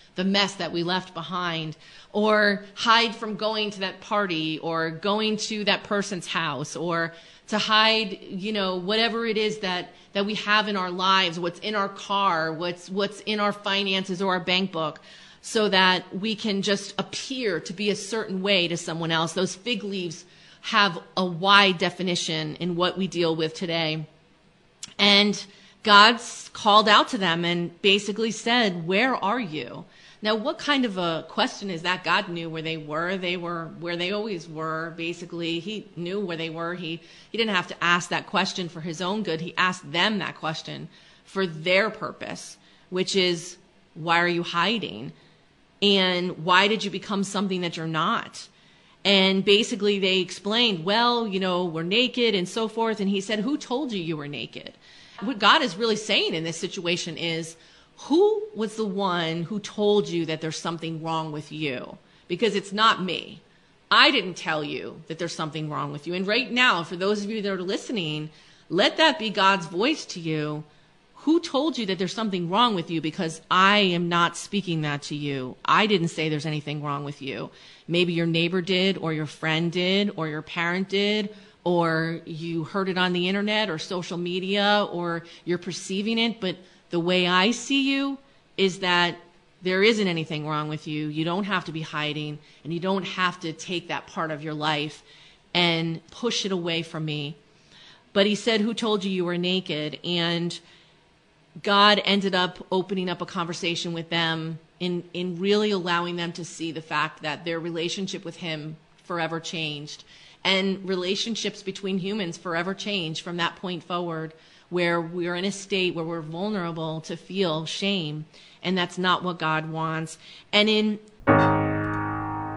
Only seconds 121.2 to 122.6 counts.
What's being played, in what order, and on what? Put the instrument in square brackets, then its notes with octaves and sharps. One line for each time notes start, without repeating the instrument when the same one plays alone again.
[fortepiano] G#2 D#3 C#5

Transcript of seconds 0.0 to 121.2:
the mess that we left behind, or hide from going to that party, or going to that person's house, or to hide, you know, whatever it is that, that we have in our lives, what's in our car, what's, what's in our finances or our bank book so that we can just appear to be a certain way to someone else. Those fig leaves have a wide definition in what we deal with today. And God's called out to them and basically said, Where are you? Now, what kind of a question is that? God knew where they were. They were where they always were, basically. He knew where they were. He, he didn't have to ask that question for his own good. He asked them that question for their purpose, which is, Why are you hiding? And why did you become something that you're not? And basically they explained, well, you know, we're naked and so forth. And he said, who told you you were naked? What God is really saying in this situation is, who was the one who told you that there's something wrong with you? Because it's not me. I didn't tell you that there's something wrong with you. And right now, for those of you that are listening, let that be God's voice to you who told you that there's something wrong with you? Because I am not speaking that to you. I didn't say there's anything wrong with you. Maybe your neighbor did, or your friend did, or your parent did, or you heard it on the internet or social media, or you're perceiving it. But the way I see you is that there isn't anything wrong with you. You don't have to be hiding, and you don't have to take that part of your life and push it away from me. But he said, Who told you you were naked? And God ended up opening up a conversation with them in, in really allowing them to see the fact that their relationship with Him forever changed. And relationships between humans forever change from that point forward, where we're in a state where we're vulnerable to feel shame. And that's not what God wants. And in